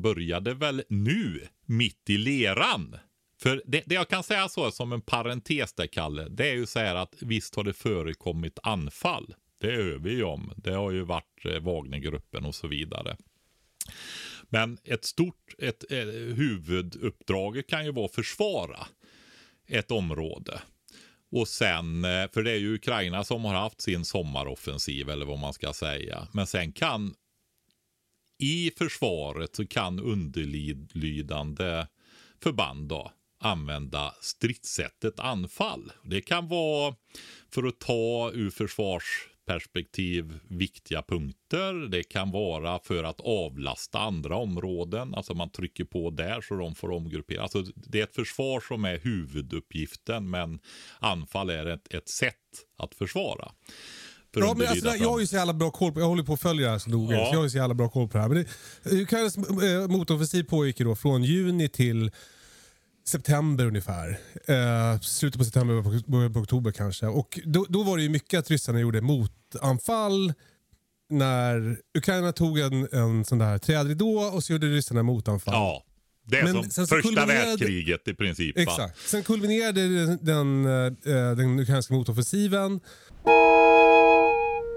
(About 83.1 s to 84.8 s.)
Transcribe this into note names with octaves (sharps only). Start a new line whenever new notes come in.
E4 A#4 G#5